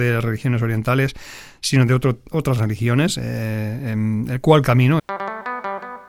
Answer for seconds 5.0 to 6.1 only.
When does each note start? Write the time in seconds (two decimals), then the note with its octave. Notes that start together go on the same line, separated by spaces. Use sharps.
5.09 G3
5.20 G3
5.28 A3
5.46 B3
5.64 G3
5.82 B3